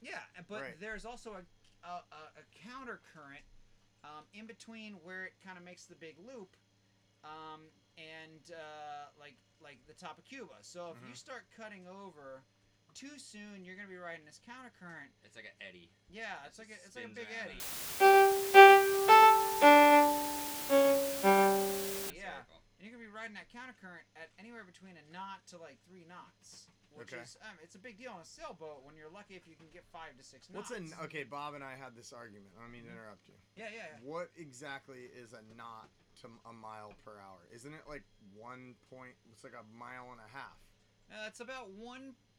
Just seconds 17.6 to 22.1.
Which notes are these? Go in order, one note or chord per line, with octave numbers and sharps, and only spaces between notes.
G4
G4
A4
D4
C#4
G3